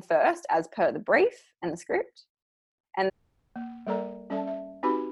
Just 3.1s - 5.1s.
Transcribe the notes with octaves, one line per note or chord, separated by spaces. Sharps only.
A#3
G3 A#3 A4 A#4 D5 A#5
G3 C#4 A4 D5 E5 A5
E5
C4 D#4 F#4 G4 B4 B5